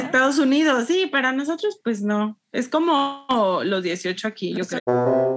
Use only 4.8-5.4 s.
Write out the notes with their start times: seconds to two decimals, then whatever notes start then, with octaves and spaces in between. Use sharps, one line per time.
4.87 B2
5.06 C3